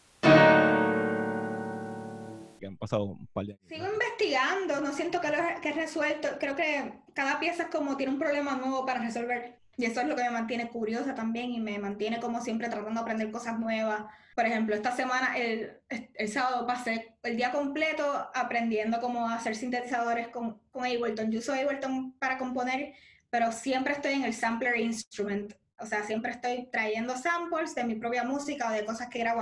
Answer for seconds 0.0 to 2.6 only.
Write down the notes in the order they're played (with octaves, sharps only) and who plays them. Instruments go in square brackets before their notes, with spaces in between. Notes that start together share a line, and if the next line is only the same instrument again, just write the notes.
[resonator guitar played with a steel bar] A2 D3 F#3 A#3 D#4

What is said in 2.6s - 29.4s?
Que han pasado un par de años. Sigo investigando, no siento que lo que he resuelto. Creo que cada pieza es como tiene un problema nuevo para resolver. Y eso es lo que me mantiene curiosa también y me mantiene como siempre tratando de aprender cosas nuevas. Por ejemplo, esta semana, el, el sábado pasé el día completo aprendiendo cómo hacer sintetizadores con, con Ableton. Yo uso Ableton para componer, pero siempre estoy en el sampler instrument. O sea, siempre estoy trayendo samples de mi propia música o de cosas que grabo